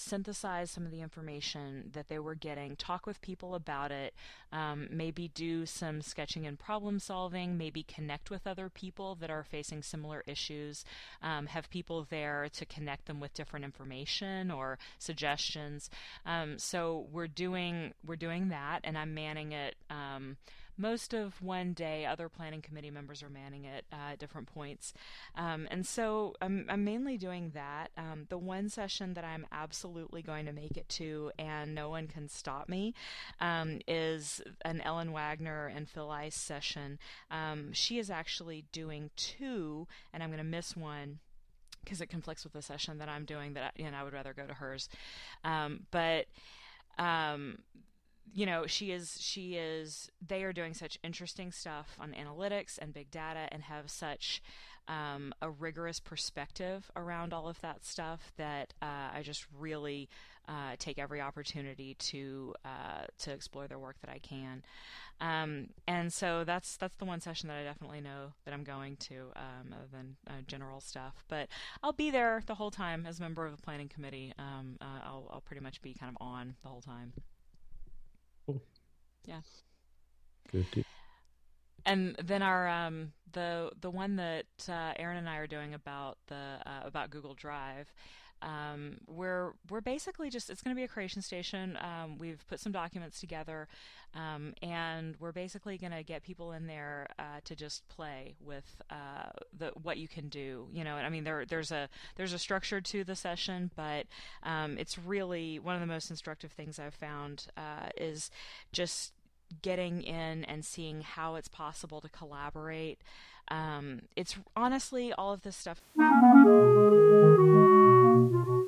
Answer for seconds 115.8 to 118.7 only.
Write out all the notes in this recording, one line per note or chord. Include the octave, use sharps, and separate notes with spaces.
A#3 D#4
A#3 C#4
B3
A#3 C#4
G#3 G#4
B2
G#3
D#3 G#4
G#3
D#3
D#3 F#4
G#3
G#3
B2
A#3
B2
B2 F4
B2 F#4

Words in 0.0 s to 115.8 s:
synthesize some of the information that they were getting, talk with people about it, um, maybe do some sketching and problem solving, maybe connect with other people that are facing similar issues, um, have people there to connect them with different information or suggestions. Um, so we're doing we're doing that, and I'm manning it um, most of one day. Other planning committee members are manning it uh, at different points, um, and so I'm, I'm mainly doing that. the one session that I'm absolutely going to make it to, and no one can stop me, um, is an Ellen Wagner and Phil Ice session. Um, she is actually doing two, and I'm going to miss one because it conflicts with the session that I'm doing. That I, know, I would rather go to hers, um, but um, you know she is she is they are doing such interesting stuff on analytics and big data and have such um, a rigorous perspective around all of that stuff that uh, I just really uh, take every opportunity to uh, to explore their work that I can. Um, and so that's that's the one session that I definitely know that I'm going to um, other than uh, general stuff. But I'll be there the whole time as a member of the planning committee. Um, uh, I'll, I'll pretty much be kind of on the whole time Cool. Yeah. Good. And then our um, the the one that uh, Aaron and I are doing about the uh, about Google Drive, um, we're we're basically just it's going to be a creation station. Um, we've put some documents together, um, and we're basically going to get people in there uh, to just play with uh, the what you can do. You know, I mean there there's a there's a structure to the session, but um, it's really one of the most instructive things I've found uh, is just getting in and seeing how it's possible to collaborate. Um, it's honestly, all of this stuff